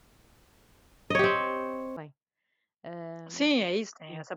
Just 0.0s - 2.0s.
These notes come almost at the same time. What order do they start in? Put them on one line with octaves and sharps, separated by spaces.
D#5 C#5 G4 C4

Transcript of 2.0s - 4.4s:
bem. Ah, Sim, é isso, tem essa